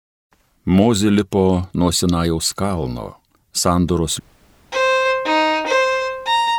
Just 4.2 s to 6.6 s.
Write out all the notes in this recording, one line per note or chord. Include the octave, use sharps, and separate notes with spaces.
C5
D#4
C5
A#5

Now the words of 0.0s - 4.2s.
Mozė lipo nuo Sinajaus kalno, sandoros